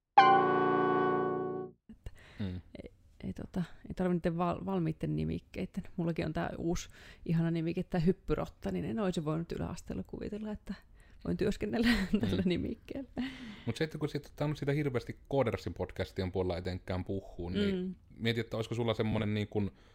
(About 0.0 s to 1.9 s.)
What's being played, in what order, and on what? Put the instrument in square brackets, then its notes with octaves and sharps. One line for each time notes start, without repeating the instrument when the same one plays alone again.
[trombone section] A#1 D3 F#4 [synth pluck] G5 C6 F#6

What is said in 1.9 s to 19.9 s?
Että mm. Ei, tota, ei tarvitse val, valmiitten nimikkeiden. Mullakin on tämä uusi ihana nimike, tämä hyppyrotta, niin en olisi voinut yläasteella kuvitella, että voin työskennellä mm. tällä nimikkeellä. Mutta se, että kun sit, on sitä hirveästi Codersin podcastien puolella etenkään puhuu, niin mm. mietit, että olisiko sulla semmoinen niin kuin